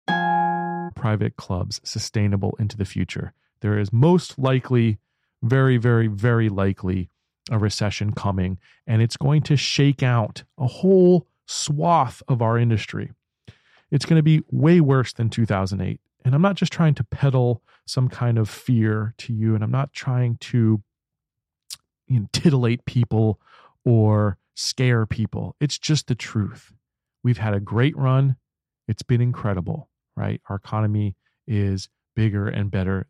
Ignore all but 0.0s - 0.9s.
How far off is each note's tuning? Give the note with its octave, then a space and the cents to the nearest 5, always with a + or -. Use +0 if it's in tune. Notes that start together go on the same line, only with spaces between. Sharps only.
F3 +0 G#5 +0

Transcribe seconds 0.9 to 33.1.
private clubs sustainable into the future. There is most likely, very, very, very likely, a recession coming, and it's going to shake out a whole swath of our industry. It's going to be way worse than 2008. And I'm not just trying to peddle some kind of fear to you, and I'm not trying to you know, titillate people or scare people. It's just the truth. We've had a great run. It's been incredible, right? Our economy is bigger and better